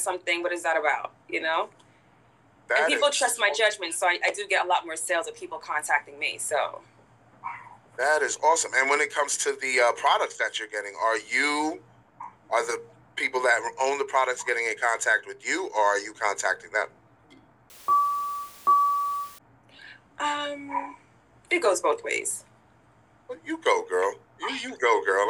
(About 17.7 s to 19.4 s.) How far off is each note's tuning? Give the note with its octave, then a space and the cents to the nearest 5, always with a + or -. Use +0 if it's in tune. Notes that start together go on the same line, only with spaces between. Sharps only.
D6 -35
D6 -45